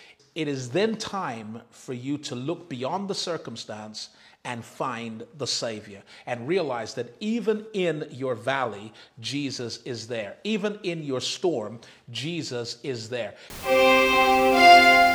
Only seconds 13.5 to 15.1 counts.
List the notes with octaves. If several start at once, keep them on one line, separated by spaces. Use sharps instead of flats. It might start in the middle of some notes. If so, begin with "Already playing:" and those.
C4 G4 C5
C4 G4
C4 F4 F5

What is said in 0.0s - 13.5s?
it is then time for you to look beyond the circumstance and find the Savior and realize that even in your valley, Jesus is there. Even in your storm, Jesus is there.